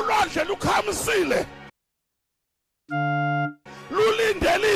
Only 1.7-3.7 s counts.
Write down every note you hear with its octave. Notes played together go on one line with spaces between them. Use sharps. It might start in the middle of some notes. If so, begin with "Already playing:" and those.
D3 F5